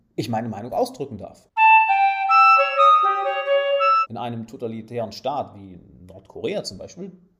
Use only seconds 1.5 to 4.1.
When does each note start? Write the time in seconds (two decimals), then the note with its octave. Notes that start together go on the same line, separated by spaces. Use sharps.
1.56 A5
1.88 G5
2.28 E6
2.58 C#5
2.77 D#6
3.02 G4
3.24 C#5
3.45 C#5
3.79 E6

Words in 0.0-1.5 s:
ich meine Meinung ausdrücken darf.